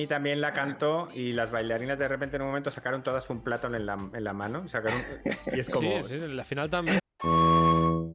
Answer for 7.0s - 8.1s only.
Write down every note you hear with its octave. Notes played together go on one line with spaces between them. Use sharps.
E2 C#6